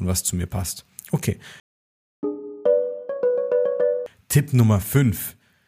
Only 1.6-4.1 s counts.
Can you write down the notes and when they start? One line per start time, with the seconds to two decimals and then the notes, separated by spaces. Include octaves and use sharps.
2.23 D4 G#4
2.65 B4 D5
3.09 C#5
3.23 B4
3.38 C#5
3.52 B4 D5
3.65 C#5
3.80 B4 D5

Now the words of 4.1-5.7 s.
Tipp Nummer fünf